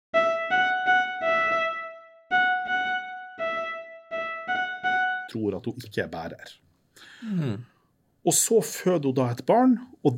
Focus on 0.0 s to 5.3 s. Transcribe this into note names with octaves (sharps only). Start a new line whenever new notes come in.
E5
F#5
F#5
E5
F#5
F#5
E5
E5
F#5
F#5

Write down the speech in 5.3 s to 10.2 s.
tror at hun ikke er bærer. Mm. Og så føder hun da et barn, og